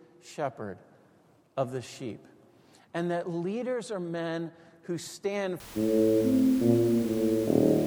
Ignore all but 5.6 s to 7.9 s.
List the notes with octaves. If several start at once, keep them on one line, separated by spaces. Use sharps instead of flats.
A2
C4
A#2
A2
D#1